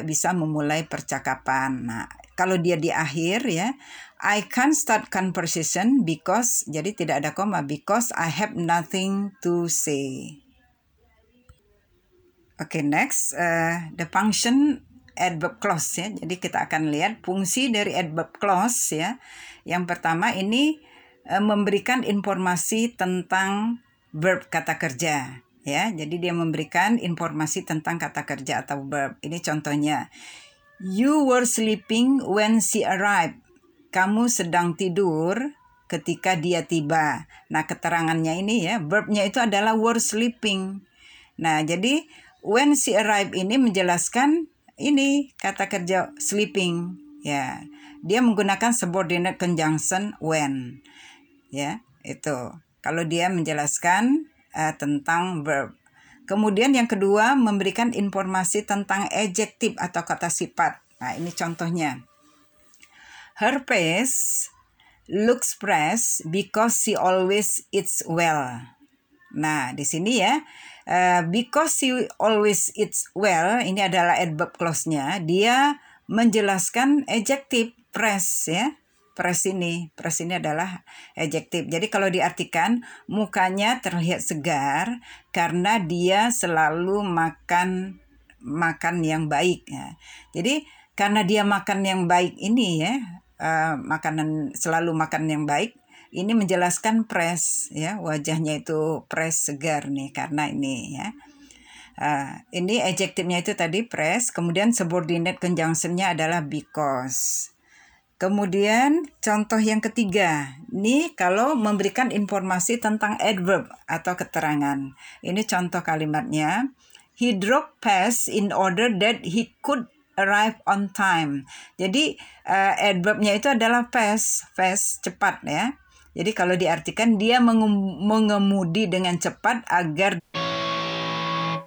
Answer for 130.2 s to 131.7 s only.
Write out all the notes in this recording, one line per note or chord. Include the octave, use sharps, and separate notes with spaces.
E3 C#5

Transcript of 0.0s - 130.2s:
bisa memulai percakapan. Nah, kalau dia di akhir ya, I can start conversation because jadi tidak ada koma because I have nothing to say. Oke, okay, next uh, the function adverb clause ya. Jadi kita akan lihat fungsi dari adverb clause ya. Yang pertama ini e, memberikan informasi tentang verb kata kerja ya. Jadi dia memberikan informasi tentang kata kerja atau verb. Ini contohnya. You were sleeping when she arrived. Kamu sedang tidur ketika dia tiba. Nah, keterangannya ini ya, verbnya itu adalah were sleeping. Nah, jadi when she arrived ini menjelaskan ini kata kerja sleeping ya. Dia menggunakan subordinate conjunction when ya itu. Kalau dia menjelaskan uh, tentang verb. Kemudian yang kedua memberikan informasi tentang adjective atau kata sifat. Nah ini contohnya. Her face looks fresh because she always eats well nah di sini ya Uh, because he always eats well, ini adalah adverb clause-nya. Dia menjelaskan adjective press ya. Press ini, press ini adalah adjective. Jadi kalau diartikan mukanya terlihat segar karena dia selalu makan makan yang baik ya. Jadi karena dia makan yang baik ini ya, uh, makanan selalu makan yang baik, ini menjelaskan press ya wajahnya itu press segar nih karena ini ya uh, ini adjektifnya itu tadi press kemudian subordinate conjunctionnya adalah because Kemudian contoh yang ketiga, ini kalau memberikan informasi tentang adverb atau keterangan. Ini contoh kalimatnya. He drove fast in order that he could arrive on time. Jadi uh, adverbnya itu adalah fast, fast cepat ya. Jadi kalau diartikan dia mengemudi dengan cepat agar